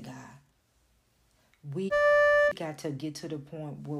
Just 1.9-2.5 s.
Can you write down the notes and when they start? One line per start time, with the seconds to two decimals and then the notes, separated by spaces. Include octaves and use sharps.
1.91 D5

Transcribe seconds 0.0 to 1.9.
God we